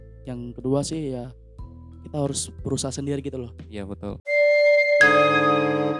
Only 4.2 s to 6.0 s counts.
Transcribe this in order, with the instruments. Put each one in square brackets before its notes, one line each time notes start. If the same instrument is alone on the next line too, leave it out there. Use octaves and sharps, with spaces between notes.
[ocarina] D5 [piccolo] C7
[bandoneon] G#2 D3 [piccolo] D#6 [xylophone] G#6